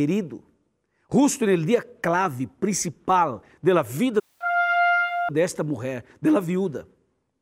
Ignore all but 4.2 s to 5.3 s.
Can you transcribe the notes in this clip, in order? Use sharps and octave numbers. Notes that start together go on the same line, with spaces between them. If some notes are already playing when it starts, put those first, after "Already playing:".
F5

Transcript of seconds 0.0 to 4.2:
herido, justo no dia clave, principal da vida